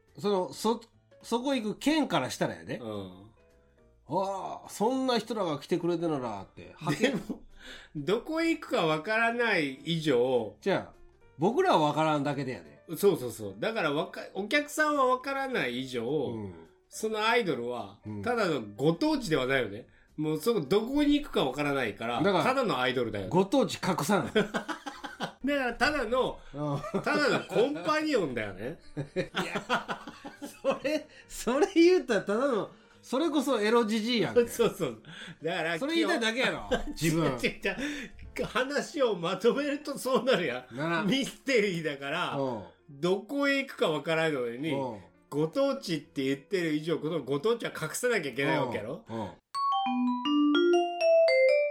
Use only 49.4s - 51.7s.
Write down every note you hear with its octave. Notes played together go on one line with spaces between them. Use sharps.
C#6
G5
B3
B5
D4
F4
F5
E5
C5
D5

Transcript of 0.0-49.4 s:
その、そ、そこ行く県からしたらやで。うん。ああ、そんな人らが来てくれてならって。でも、どこへ行くかわからない以上、じゃあ、僕らは分からんだけでやで。そうそうそう。だからわか、お客さんはわからない以上、うん。そのアイドルはうん、ただのご当地ではないよね。もうそのどこに行くかわからないから、だからただのアイドルだよね。ご当地隠さない。だからただの、うんただのコンパニオンだよね。それ、それ言うたらただの、それこそエロじじいやんけ。そうそう。だから、それ言いたいだけやろ。自分。違う違う話をまとめるとそうなるやん。ミステリーだから、うん。どこへ行くかわからないのに、うんご当地って言ってる以上、このご当地は隠さなきゃいけないわけやろうん。